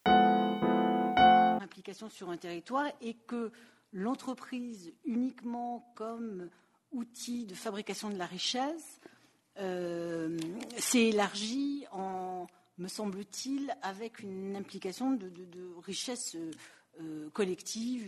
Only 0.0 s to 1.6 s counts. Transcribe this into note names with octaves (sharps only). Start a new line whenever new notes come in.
F3 G#3 B3 E4 A4 F#5
F3 G#3 B3 E4 A4
F3 A3 C4 F#5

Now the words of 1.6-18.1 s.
implication sur un territoire et que l'entreprise uniquement comme outil de fabrication de la richesse euh, s'est élargie en, me semble-t-il, avec une implication de, richesse collective,